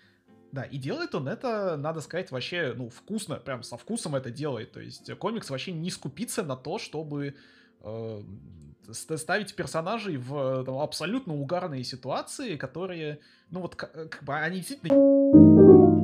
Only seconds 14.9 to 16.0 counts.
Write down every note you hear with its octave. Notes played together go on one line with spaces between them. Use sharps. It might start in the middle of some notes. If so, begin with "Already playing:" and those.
Already playing: C#4
G2 E3 A3 D#4
G4
F#4
F4